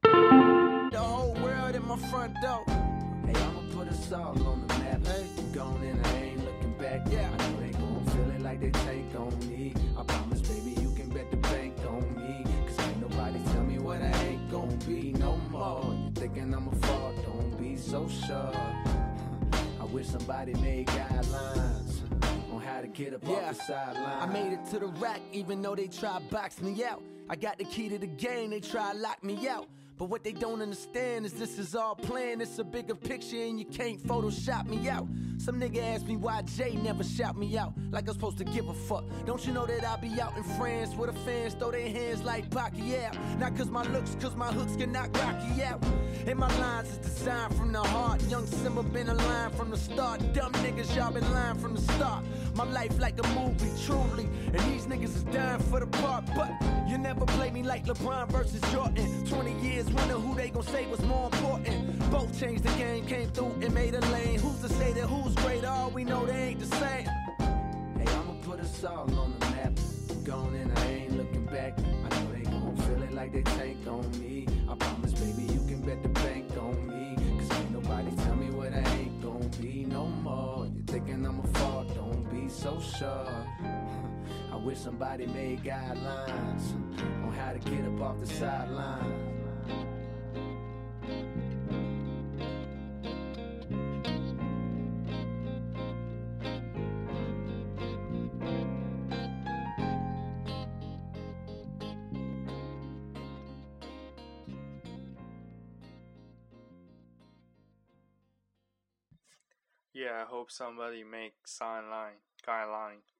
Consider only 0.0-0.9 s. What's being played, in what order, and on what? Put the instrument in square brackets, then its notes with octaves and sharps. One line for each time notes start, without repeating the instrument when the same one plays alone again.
[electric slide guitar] A4
F4
A4
C4
F4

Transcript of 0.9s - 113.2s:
the whole world in my front door. Hey, I'ma put us all on the map. Hey, gone and I ain't looking back. Yeah, I know they gon' feel it like they tank on me. I promise, baby, you can bet the bank on me. Cause ain't nobody tell me what I ain't gon' be no more. You thinking I'ma fall, don't be so sure. I wish somebody made guidelines on how to get up off the sideline. I made it to the rack, even though they try box me out. I got the key to the game, they try lock me out. But what they don't understand is this is all planned. It's a bigger picture and you can't Photoshop me out. Some nigga asked me why Jay never shout me out. Like I'm supposed to give a fuck. Don't you know that I be out in France where the fans throw their hands like Pacquiao? Not cause my looks, cause my hooks can knock Rocky out. And my lines is designed from the heart. Young Simba been a line from the start. Dumb niggas, y'all been lying from the start. My life like a movie, truly. And these niggas is dying for the part. But you never play me like LeBron versus Jordan. 20 years, who they gon' say was more important. Both changed the game, came through and made a lane. Who's to say that who's greater? All we know they ain't the same. Hey, I'ma put us all on the map. Gone and I ain't looking back. I know they gon' feel it like they tank on me. I promise, baby, you can bet the bank on me. Cause ain't nobody tell me what I ain't gon' be no more. You thinking I'ma fall, don't be so sure. I wish somebody made guidelines on how to get up off the sideline. Yeah, I hope somebody make sign line guideline.